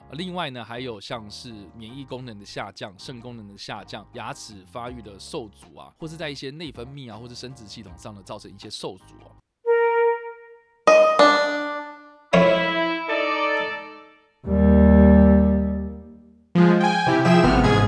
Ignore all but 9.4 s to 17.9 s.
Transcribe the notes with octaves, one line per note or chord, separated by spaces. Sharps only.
A#4
D#5
D4
F2 E4 C#5 F5
D#4 A4 D5
D#2 G3
F3 G#3
G5 G#5
C3 E4 G4
F3 G#4 E5 G5 E7
G#1 C3 B3 F6
A1 G#2 G#4 G#6